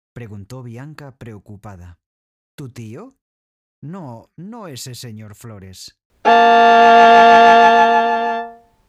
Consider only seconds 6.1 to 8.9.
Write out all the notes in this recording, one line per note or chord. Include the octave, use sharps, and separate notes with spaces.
A#3 A5